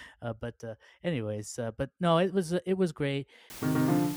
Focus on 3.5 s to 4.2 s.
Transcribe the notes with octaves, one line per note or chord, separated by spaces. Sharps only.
C3 D#3
C3 D#3
D3 F3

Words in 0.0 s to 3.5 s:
uh, but uh, anyways, uh, but no, it was it was great.